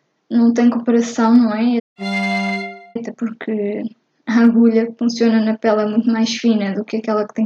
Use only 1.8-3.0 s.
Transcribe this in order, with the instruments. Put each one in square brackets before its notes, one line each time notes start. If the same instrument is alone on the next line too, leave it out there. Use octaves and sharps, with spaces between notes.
[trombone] G3 [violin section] F5 C7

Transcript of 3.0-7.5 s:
Até porque a agulha que funciona na pele é muito mais fina do que aquela que tem